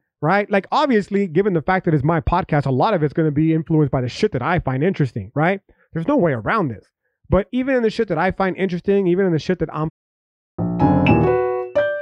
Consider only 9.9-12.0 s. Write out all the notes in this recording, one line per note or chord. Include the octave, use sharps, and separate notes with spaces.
A#1
F#1 D3 C4 G#5
D#2 A#2 E3 G#5 E7
F#4 B4
D5 G6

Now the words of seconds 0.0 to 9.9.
right? Like, obviously, given the fact that it's my podcast, a lot of it's going to be influenced by the shit that I find interesting, right? There's no way around this. But even in the shit that I find interesting, even in the shit that I'm